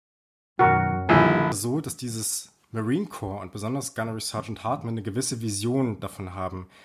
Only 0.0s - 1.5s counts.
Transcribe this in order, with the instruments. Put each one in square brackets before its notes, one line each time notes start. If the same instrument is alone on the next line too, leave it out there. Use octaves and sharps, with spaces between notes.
[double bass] F#2 [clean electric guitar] B2 D#3 F#3 [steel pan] F#4 A#4
[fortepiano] A#1 E4 [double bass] D3 [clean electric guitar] D#3 G3 [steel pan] G#5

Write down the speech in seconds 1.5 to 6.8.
so, dass dieses Marine Corps und besonders Gunnery Sergeant Hartman eine gewisse Vision davon haben,